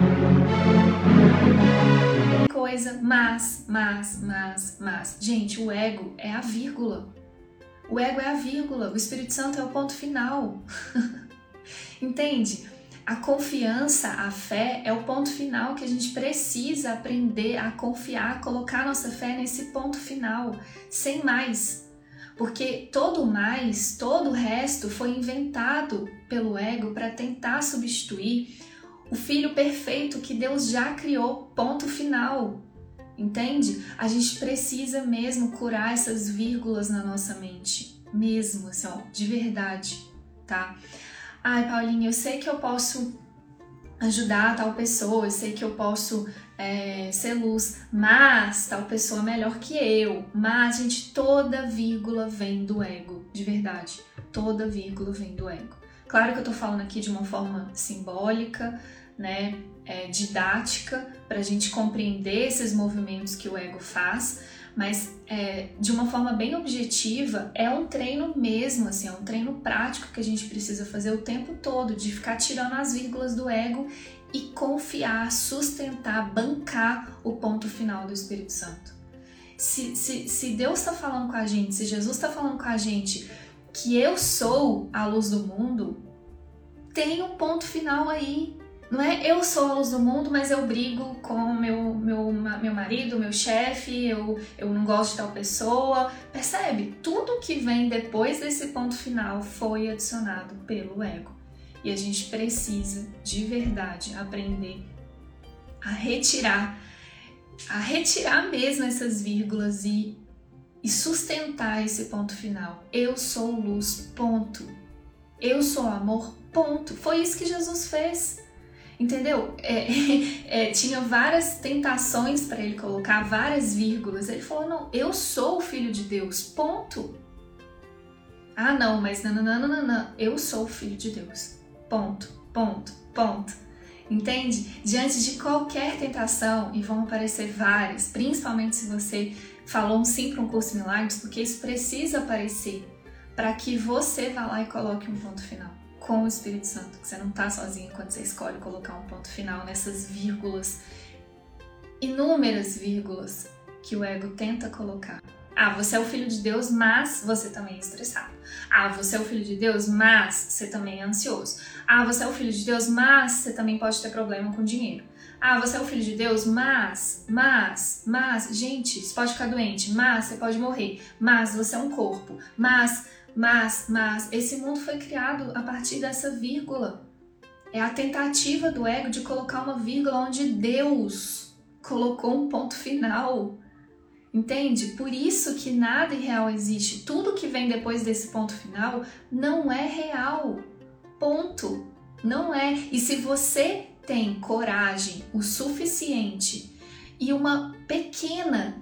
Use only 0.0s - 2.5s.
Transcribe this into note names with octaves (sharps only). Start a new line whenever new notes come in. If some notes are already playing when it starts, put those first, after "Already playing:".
Already playing: F2 C#3 F#3
F#2 F3 A3 A4
F#2 D3 F3 G#3 B3
C#3 G#3 C#4 B4
B2 G#3 C#4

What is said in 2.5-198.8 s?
coisa, mas, mas, mas, mas. Gente, o ego é a vírgula. O ego é a vírgula, o Espírito Santo é o ponto final. Entende? A confiança, a fé é o ponto final que a gente precisa aprender a confiar, colocar nossa fé nesse ponto final, sem mais. Porque todo mais, todo o resto foi inventado pelo ego para tentar substituir o filho perfeito que Deus já criou, ponto final. Entende? A gente precisa mesmo curar essas vírgulas na nossa mente, mesmo assim, ó, de verdade, tá? Ai, Paulinha, eu sei que eu posso ajudar tal pessoa, eu sei que eu posso é, ser luz, mas tal pessoa é melhor que eu. Mas, gente, toda vírgula vem do ego, de verdade. Toda vírgula vem do ego. Claro que eu tô falando aqui de uma forma simbólica, né, é, didática, para a gente compreender esses movimentos que o ego faz, mas é, de uma forma bem objetiva, é um treino mesmo, assim, é um treino prático que a gente precisa fazer o tempo todo, de ficar tirando as vírgulas do ego e confiar, sustentar, bancar o ponto final do Espírito Santo. Se, se, se Deus está falando com a gente, se Jesus está falando com a gente que eu sou a luz do mundo, tem um ponto final aí. Não é eu sou a luz do mundo, mas eu brigo com meu, meu, meu marido, meu chefe, eu, eu não gosto de tal pessoa. Percebe? Tudo que vem depois desse ponto final foi adicionado pelo ego. E a gente precisa, de verdade, aprender a retirar, a retirar mesmo essas vírgulas e, e sustentar esse ponto final. Eu sou luz, ponto. Eu sou amor, ponto. Foi isso que Jesus fez. Entendeu? É, é, tinha várias tentações para ele colocar, várias vírgulas. Ele falou: não, eu sou o filho de Deus, ponto. Ah, não, mas não, não, não, não, não, eu sou o filho de Deus, ponto, ponto, ponto. Entende? Diante de qualquer tentação, e vão aparecer várias, principalmente se você falou um sim para um curso de milagres, porque isso precisa aparecer para que você vá lá e coloque um ponto final com o Espírito Santo, que você não está sozinho quando você escolhe colocar um ponto final nessas vírgulas, inúmeras vírgulas que o ego tenta colocar. Ah, você é o filho de Deus, mas você também é estressado. Ah, você é o filho de Deus, mas você também é ansioso. Ah, você é o filho de Deus, mas você também pode ter problema com dinheiro. Ah, você é o filho de Deus, mas, mas, mas, gente, você pode ficar doente, mas você pode morrer, mas você é um corpo, mas, mas, mas. Esse mundo foi criado a partir dessa vírgula. É a tentativa do ego de colocar uma vírgula onde Deus colocou um ponto final. Entende? Por isso que nada irreal existe. Tudo que vem depois desse ponto final não é real. Ponto. Não é. E se você tem coragem o suficiente e uma pequena